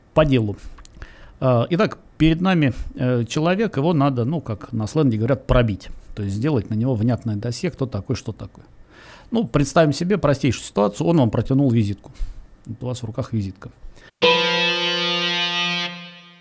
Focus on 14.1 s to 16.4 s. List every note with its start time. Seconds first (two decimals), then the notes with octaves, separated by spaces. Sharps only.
14.23 F3 B4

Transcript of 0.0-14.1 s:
по делу. Э, итак, перед нами э, человек, его надо, ну, как на сленге говорят, пробить. То есть сделать на него внятное досье, кто такой, что такое. Ну, представим себе простейшую ситуацию, он вам протянул визитку. Вот у вас в руках визитка.